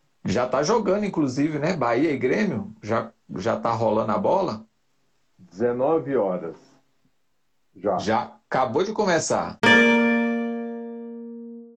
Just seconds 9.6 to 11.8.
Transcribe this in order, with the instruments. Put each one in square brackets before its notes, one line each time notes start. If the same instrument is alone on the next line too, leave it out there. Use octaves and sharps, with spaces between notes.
[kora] A#3 D5